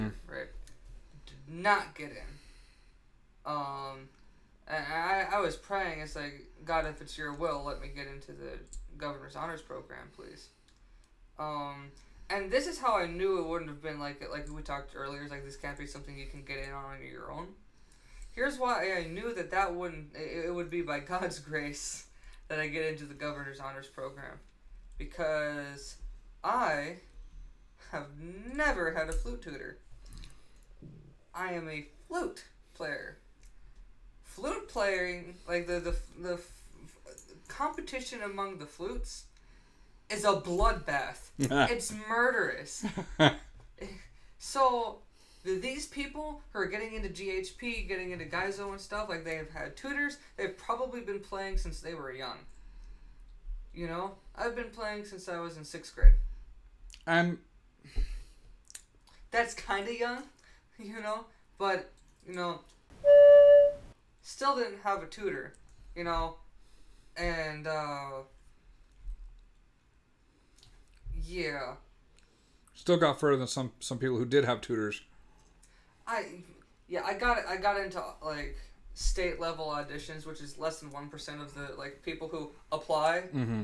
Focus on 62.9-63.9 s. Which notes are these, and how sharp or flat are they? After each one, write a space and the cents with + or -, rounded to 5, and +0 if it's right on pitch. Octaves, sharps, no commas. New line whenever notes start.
D5 -30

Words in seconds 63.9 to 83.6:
still didn't have a tutor, you know, and uh, yeah, still got further than some some people who did have tutors. I yeah I got I got into like state level auditions, which is less than one percent of the like people who apply Mm-hmm.